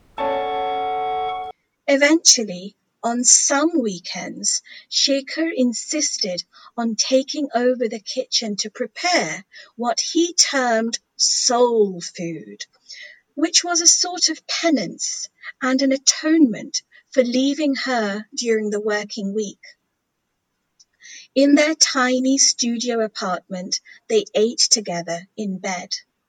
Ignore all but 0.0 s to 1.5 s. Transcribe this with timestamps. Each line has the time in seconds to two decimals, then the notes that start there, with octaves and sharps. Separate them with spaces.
0.18 C#4 A4 F#5 A5 C#6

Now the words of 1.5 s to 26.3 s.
Eventually, on some weekends, Shekhar insisted on taking over the kitchen to prepare what he termed soul food, which was a sort of penance and an atonement for leaving her during the working week. In their tiny studio apartment, they ate together in bed.